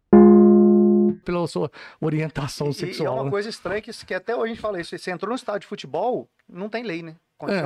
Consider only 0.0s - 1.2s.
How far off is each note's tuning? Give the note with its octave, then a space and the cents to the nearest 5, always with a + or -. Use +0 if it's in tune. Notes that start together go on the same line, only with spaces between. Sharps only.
G#3 +0 F4 +15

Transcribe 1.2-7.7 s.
pela sua orientação E, e é sexual. uma né? coisa estranha que, que até hoje a gente fala isso. Você entrou no estádio de futebol, não tem lei, né? Continua É.